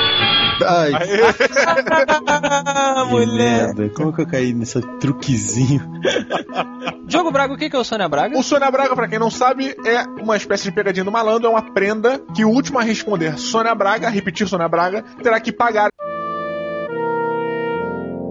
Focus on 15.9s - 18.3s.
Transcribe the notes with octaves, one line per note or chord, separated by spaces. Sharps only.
F2 E3 A3 D5
C3 E3 A#3 A#4
F2 C3 G3 A#3